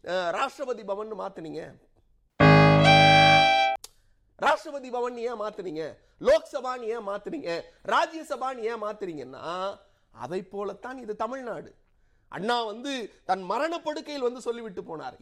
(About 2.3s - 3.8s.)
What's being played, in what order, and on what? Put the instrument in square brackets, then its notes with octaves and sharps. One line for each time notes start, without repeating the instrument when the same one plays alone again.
[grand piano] G#1 [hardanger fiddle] G#4
[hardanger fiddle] E5 G5